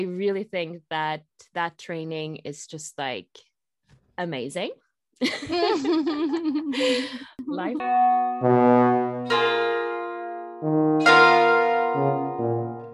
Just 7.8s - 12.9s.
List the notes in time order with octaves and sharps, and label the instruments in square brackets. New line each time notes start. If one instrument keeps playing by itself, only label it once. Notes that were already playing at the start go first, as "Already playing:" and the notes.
Already playing: [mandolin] B3 F#4
[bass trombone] B2
[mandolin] A#3 F4 G#4
[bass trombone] D#3
[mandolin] B3 F4 A#4 F5
[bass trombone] C#3
A#2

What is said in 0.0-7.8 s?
really think that that training is just like amazing. Life